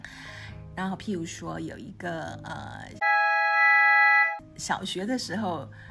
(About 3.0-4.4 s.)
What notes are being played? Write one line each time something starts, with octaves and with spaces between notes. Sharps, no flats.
E5 G#5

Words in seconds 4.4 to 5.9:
小学的时候，